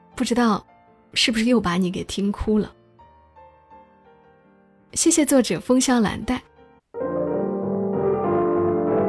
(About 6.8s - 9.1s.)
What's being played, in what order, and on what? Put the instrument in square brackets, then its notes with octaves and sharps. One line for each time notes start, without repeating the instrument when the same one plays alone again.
[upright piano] A#4
F2 D3 F3 C5
D5
A#4
A#2 G3 C5
A2 E3 G3
F2 C3 G3 A#4
G4
G4
G2 D3 F3 A3 F4
G2 F3 A3
A2 E3 G3 E4